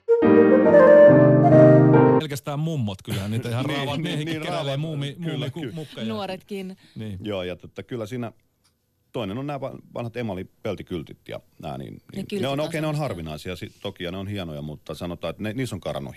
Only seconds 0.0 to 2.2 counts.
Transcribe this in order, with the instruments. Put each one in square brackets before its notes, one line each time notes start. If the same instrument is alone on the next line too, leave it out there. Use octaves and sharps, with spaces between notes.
[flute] A#4
[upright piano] A2 G3 A#3 D#4
[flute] A#4
C5
[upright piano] F3 A3 D#4 A#4 [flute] D#5
[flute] D5
C5
D5
[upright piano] C3 D#3 A3 D4
[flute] F5
[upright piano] C3 D#3 A#3 [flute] D#5
[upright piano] A2 A3 C4 G4 A#4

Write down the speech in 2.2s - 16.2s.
pelkästään mummot kyllä, niitä ihan Niin, raavat niin, niin, keräilee raavat- muumi, kyllä, muumi kyllä. mukkeja. Nuoretkin. Niin. Joo, ja tota, kyllä siinä toinen on nämä va- vanhat emalipeltikyltit ja nämä, niin, niin kyltit ne on okei, ne on harvinaisia sit, toki ja ne on hienoja, mutta sanotaan, että ne, niissä on karannut